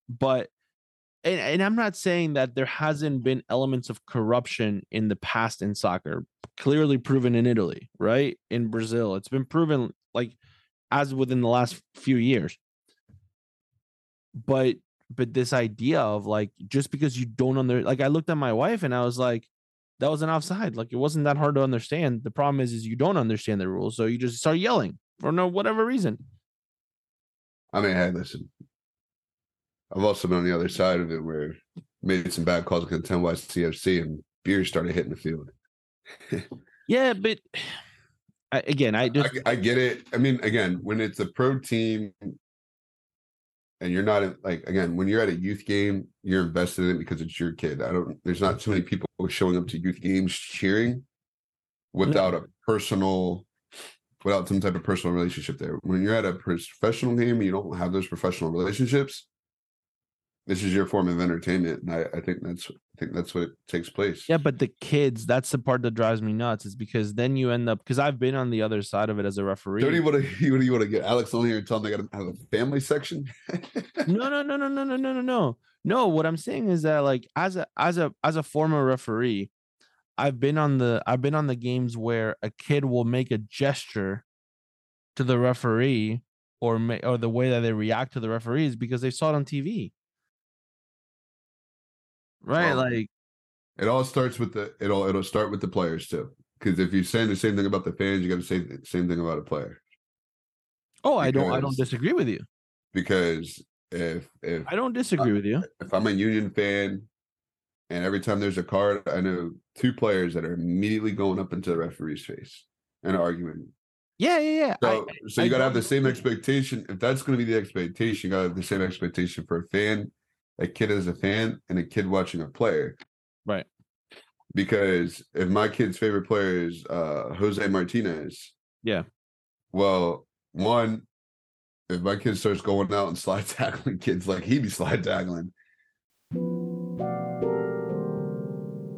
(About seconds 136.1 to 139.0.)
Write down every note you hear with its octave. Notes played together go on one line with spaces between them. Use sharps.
E3 F3 B3 C#4 F4 B4
B2 A3 F#4 D5 F5 F#5
G#3 C4 F#4 G4 A4 A#4
D#3 G3 A#3 C5
C#3